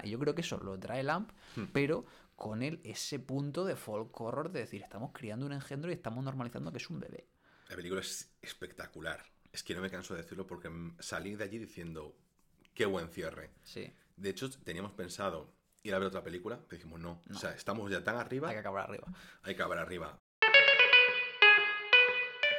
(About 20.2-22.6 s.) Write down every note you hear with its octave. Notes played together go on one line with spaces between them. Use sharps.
A4
C#5
C#5
B4
B4
G#4
B4
D5